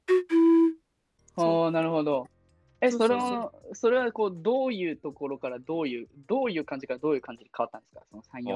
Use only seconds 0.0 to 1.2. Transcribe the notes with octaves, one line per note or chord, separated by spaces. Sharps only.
F#4
E4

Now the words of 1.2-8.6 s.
ああ、なるほど。え、そうそれそう。そうは、それはこう、どういうところからどういう、どういう感じからどういう感じに変わったんですか？その3、4年。